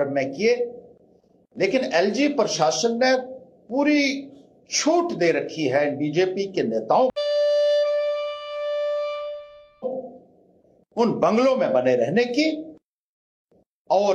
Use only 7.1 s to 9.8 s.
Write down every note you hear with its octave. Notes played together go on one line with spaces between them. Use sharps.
D5
D5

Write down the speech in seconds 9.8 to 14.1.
کو۔ ان بنگلوں میں بنے رہنے کی اور